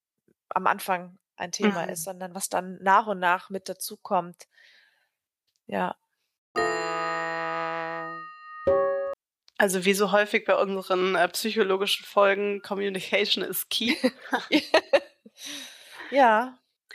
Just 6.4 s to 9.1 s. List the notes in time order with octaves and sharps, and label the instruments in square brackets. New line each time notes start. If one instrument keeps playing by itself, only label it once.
[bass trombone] E3 [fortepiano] F4 A4 [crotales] D#6 A#6
[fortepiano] G4 [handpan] C#5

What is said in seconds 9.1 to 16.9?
Also wie so häufig bei unseren äh, psychologischen Folgen, Communication is key. ja.